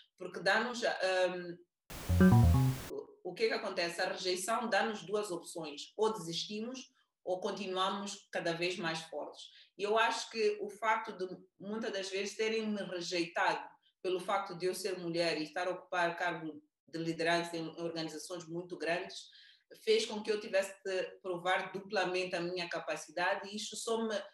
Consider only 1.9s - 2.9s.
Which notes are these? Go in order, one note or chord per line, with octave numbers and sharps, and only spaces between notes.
F2
F#3
A#2
E2
C3